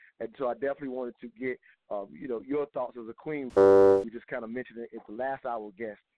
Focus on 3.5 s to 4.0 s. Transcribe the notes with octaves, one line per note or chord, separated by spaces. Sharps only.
G2